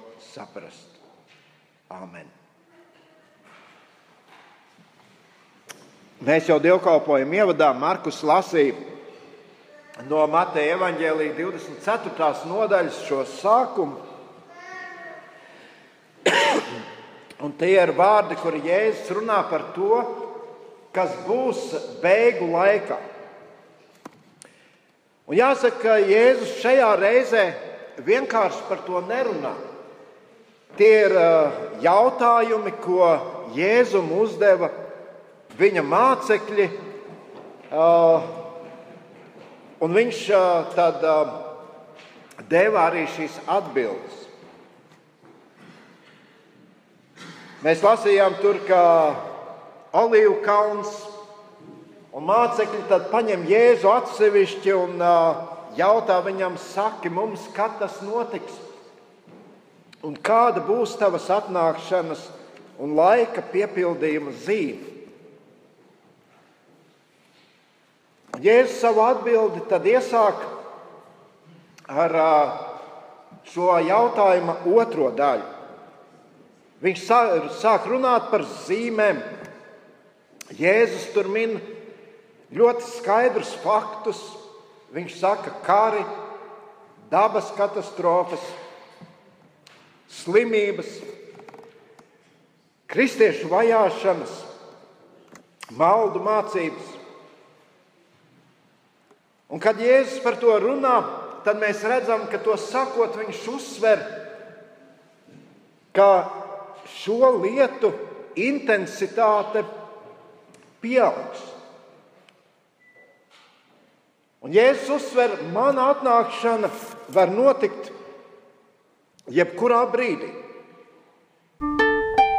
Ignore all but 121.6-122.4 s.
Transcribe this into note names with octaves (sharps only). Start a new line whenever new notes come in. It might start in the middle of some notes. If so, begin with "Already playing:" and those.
Already playing: D4
A4
G5